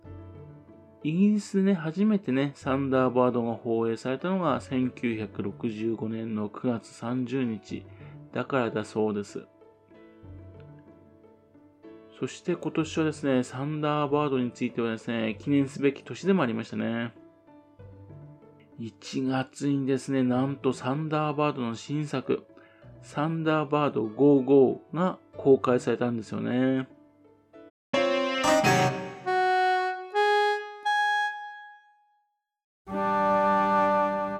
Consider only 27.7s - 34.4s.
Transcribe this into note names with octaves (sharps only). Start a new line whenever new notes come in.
C4 F4 C#5
D4 D#4 G5 A#5
C3 D#3 F#3 G4 C#5 D#7
F#4
G#4
G#5
G3 D4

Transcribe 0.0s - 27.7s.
イギリスでね、初めてね、サンダーバードが放映されたのが1965年の9月30日 だからだそうです。そして今年はですね、サンダーバードについてはですね、記念すべき年でもありましたね。1月にですね、なんとサンダーバードの新作、サンダーバード55が公開されたんですよね。